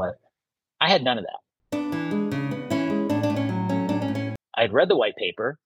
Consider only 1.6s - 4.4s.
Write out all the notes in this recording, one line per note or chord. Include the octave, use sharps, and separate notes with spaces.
B3 D4
E3
G#3
C#3
B3
E3 C#4 E4
G#3
A2 D4
D4
A2
C#4
F#3
A3 C#4
A2 D4
C#4
A2
C#4